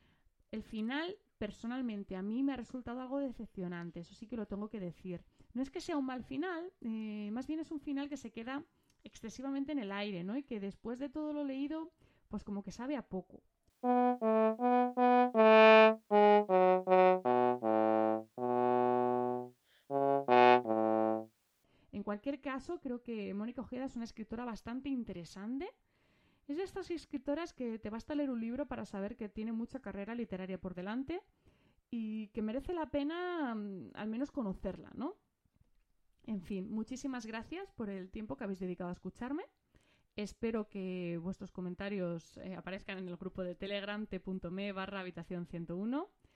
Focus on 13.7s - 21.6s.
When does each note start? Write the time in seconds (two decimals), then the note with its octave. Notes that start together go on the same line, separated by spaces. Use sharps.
13.84 B3
14.22 A3
14.60 B3
14.97 B3
15.35 A3
16.11 G#3
16.49 F#3
16.87 F#3
17.25 B2
17.63 A2
18.39 B2
19.90 C#3
20.28 B2
20.65 A2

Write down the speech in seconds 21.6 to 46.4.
En cualquier caso, creo que Mónica Ojeda es una escritora bastante interesante. Es de estas escritoras que te basta leer un libro para saber que tiene mucha carrera literaria por delante y que merece la pena mm, al menos conocerla, ¿no? En fin, muchísimas gracias por el tiempo que habéis dedicado a escucharme. Espero que vuestros comentarios eh, aparezcan en el grupo de Telegram t.me barra habitación 101.